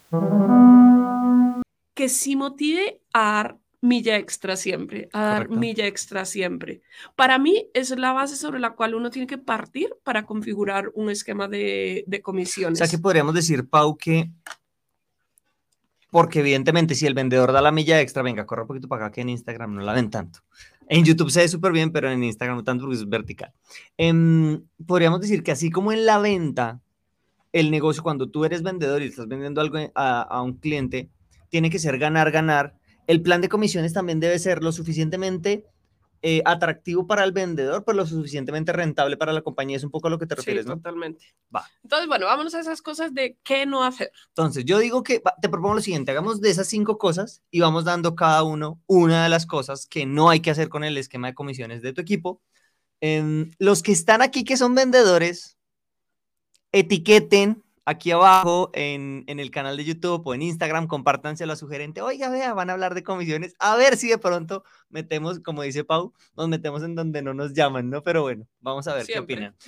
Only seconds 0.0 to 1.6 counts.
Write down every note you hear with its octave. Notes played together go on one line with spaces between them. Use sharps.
E3
G3
G#3
G3
B3
B3